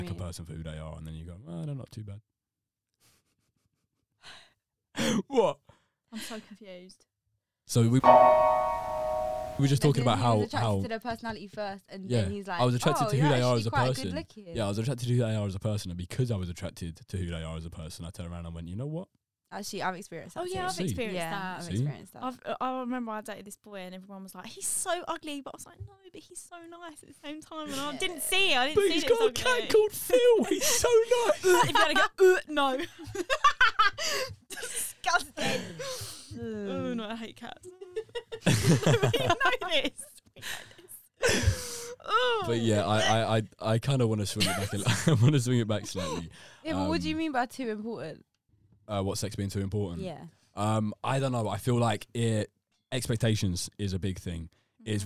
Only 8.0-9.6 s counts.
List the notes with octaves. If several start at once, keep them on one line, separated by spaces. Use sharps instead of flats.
D#5 E5 F#5 A5 A#5 C#6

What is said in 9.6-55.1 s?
were just talking about how was attracted how to their personality first, and Yeah, then he's like, I was attracted oh, to who they are as a person." Yeah, I was attracted to who they are as a person, and because I was attracted to who they are as a person, I turned around and went, "You know what? Actually, I've experienced that. Oh yeah, too. I've See? experienced yeah, that. I've See? experienced that. I've, I remember I dated this boy and everyone was like, he's so ugly, but I was like, no, but he's so nice at the same time. And I didn't see it. I didn't But see he's it. was got a cat ugly. called Phil. He's so nice." if you had to go, uh, no. Disgusting. oh no, I hate cats. we know this. We know this. Oh. But yeah, I I I, I kind of want to swing it back. A, I want to swing it back slightly. yeah, but what do you um, mean by too important? Uh, what sex being too important? Yeah. Um, I don't know. I feel like it expectations is a big thing. Is